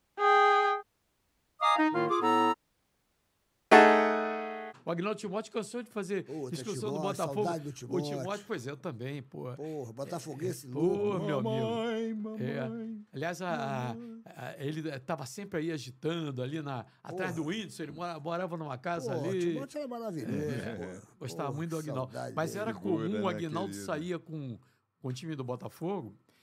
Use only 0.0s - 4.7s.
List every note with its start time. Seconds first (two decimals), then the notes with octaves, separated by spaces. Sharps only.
0.19 G#4 G5
1.62 D#5 F5 G#5 A#5 D6 D#6
1.78 D#4
1.94 A2 D#3 A#3 F4
2.09 F4 G#4 D6
2.22 A2 B3 E4 A4 A#5 E6
3.71 A3 D#4 G#4 F#5 A5